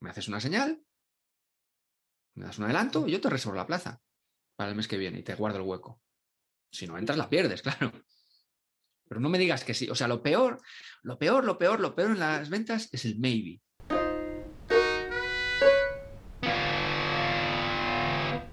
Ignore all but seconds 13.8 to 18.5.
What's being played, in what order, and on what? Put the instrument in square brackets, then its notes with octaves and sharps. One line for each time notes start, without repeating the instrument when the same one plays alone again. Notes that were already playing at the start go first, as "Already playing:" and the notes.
[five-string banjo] D#4 F4 C5
[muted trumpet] D#4 [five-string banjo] F#4 A#4
[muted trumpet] B4
[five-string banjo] C#5
[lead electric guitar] B3 F4